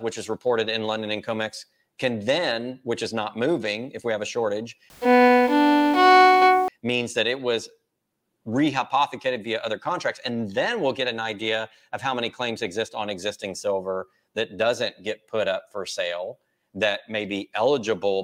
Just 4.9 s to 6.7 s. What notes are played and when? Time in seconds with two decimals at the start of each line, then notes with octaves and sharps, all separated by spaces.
5.04 B3
5.50 D4
5.96 F#4